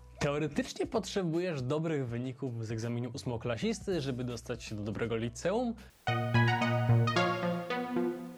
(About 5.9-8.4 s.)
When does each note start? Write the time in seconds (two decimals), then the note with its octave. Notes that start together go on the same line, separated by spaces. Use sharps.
6.07 A#2 D#5 F#5
6.34 A#2 G#5 B5
6.48 F#5 A#5
6.61 A#2 D#5 F#5
6.89 A#2
7.07 D#5
7.16 F3 C#5 F5
7.43 F3
7.70 B3
7.96 F3